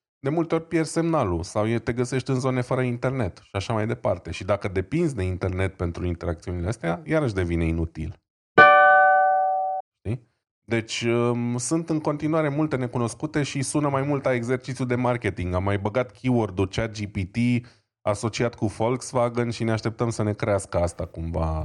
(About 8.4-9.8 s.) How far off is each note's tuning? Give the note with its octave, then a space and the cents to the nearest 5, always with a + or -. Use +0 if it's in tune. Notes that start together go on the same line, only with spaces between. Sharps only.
D5 +0 F#5 +35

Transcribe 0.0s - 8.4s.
de multe ori pierzi semnalul sau te găsești în zone fără internet și așa mai departe. Și dacă depinzi de internet pentru interacțiunile astea, iarăși devine inutil.